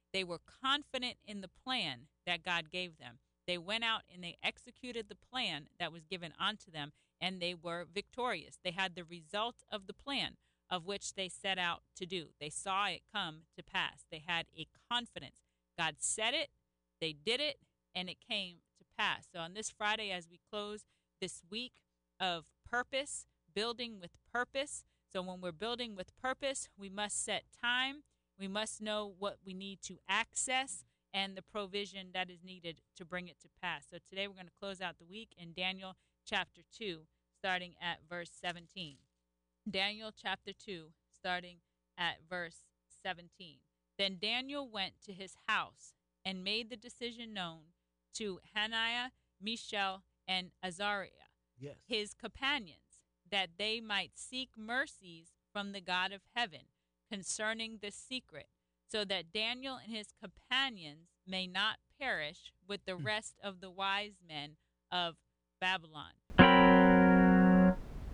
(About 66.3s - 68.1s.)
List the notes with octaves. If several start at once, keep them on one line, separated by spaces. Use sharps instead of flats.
F#3 C4 A#4 G5 B5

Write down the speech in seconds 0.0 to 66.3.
They were confident in the plan that God gave them. They went out and they executed the plan that was given unto them and they were victorious. They had the result of the plan of which they set out to do. They saw it come to pass. They had a confidence. God said it, they did it, and it came to pass. So on this Friday, as we close this week of purpose, building with purpose. So when we're building with purpose, we must set time. We must know what we need to access and the provision that is needed to bring it to pass. So today we're going to close out the week in Daniel chapter 2, starting at verse 17. Daniel chapter 2, starting at verse 17. Then Daniel went to his house and made the decision known to Hananiah, Mishael, and Azariah, yes. his companions, that they might seek mercies from the God of heaven concerning the secret, so that Daniel and his companions may not perish with the hmm. rest of the wise men of Babylon.